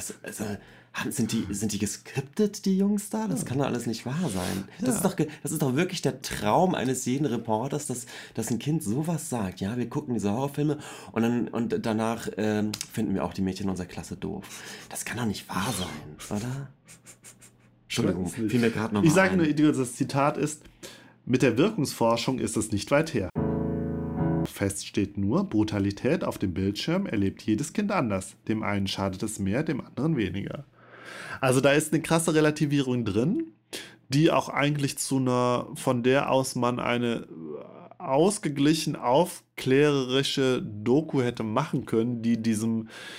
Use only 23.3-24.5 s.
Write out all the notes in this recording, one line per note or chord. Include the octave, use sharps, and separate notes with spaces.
E2 C#3 E3 A3
E2 C#3 E3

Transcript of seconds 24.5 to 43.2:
Fest steht nur, Brutalität auf dem Bildschirm erlebt jedes Kind anders. Dem einen schadet es mehr, dem anderen weniger. Also da ist eine krasse Relativierung drin, die auch eigentlich zu einer, von der aus man eine ausgeglichen aufklärerische Doku hätte machen können, die diesem,